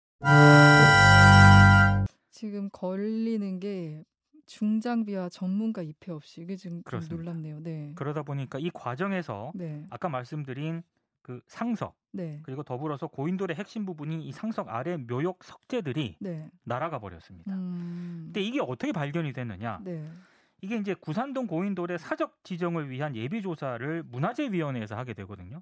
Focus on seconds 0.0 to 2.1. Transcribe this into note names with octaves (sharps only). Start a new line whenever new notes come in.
D3 F5 G5 B5
G1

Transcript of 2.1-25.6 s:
지금 걸리는 게 중장비와 전문가 입회 없이 이게 지금 놀랍네요. 네. 그러다 보니까 이 과정에서 네. 아까 말씀드린 그 상석 네. 그리고 더불어서 고인돌의 핵심 부분인 이 상석 아래 묘역 석재들이 네. 날아가 버렸습니다. 음... 근데 이게 어떻게 발견이 됐느냐? 네. 이게 이제 구산동 고인돌의 사적 지정을 위한 예비 조사를 문화재위원회에서 하게 되거든요.